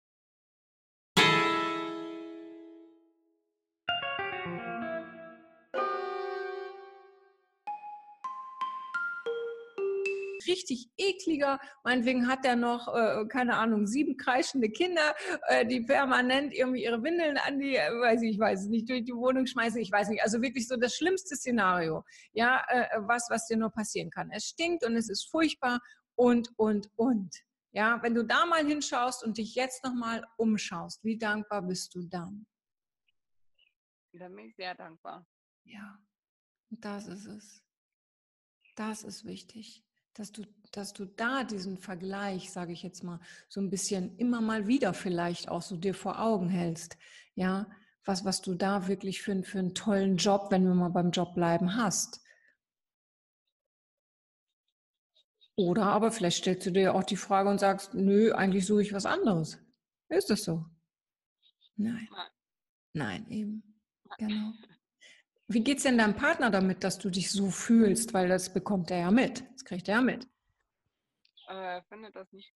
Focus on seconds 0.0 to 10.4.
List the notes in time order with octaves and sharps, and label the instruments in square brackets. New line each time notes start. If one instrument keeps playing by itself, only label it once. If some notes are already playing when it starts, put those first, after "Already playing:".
[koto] E4 G#4 A4 D#5
[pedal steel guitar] F5
C#5
G4
F#4
F3
A#3
E4
[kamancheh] F#4 G4 [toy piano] A4 C5
[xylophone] G#5
C6
C6
F6
A#4
G4
E7